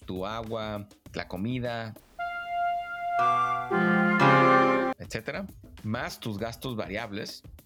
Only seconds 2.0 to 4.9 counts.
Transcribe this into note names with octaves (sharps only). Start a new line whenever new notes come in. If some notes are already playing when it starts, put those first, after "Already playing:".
F5
B2 D6
F3 G#3 F4 G4
C#3 G3 G#3 C4 G4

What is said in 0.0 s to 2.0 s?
tu agua, la comida,